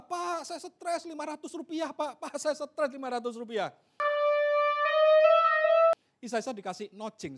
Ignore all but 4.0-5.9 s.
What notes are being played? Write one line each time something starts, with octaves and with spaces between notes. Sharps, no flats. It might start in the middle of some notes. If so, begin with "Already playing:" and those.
Already playing: D5
D#5
D#5
D#5
E5
D#5
E5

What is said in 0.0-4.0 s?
Pak, saya stres 500 rupiah, Pak. Pak, saya stres 500 rupiah.